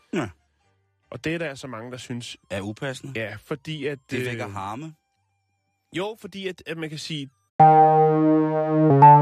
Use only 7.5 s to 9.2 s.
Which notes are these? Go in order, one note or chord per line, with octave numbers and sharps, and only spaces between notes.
D#3 G5
C#3
D3 A5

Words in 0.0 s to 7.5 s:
Ja. Og det er der altså mange, der synes, Er upassende. ja, fordi at... Det øh, vækker harme. Jo, fordi at, at man kan sige,